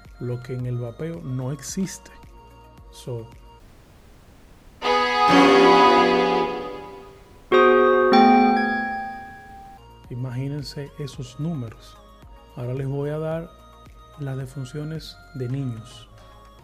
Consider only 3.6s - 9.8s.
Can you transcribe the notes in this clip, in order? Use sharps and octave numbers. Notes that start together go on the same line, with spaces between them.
B3 G#4
G2 F3 C#4
B3 F#4 G#4 C5 D#6
A3 B3 G#4 G5 A#6
G5 G#6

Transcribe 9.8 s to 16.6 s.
imagínense esos números. Ahora les voy a dar las defunciones de niños.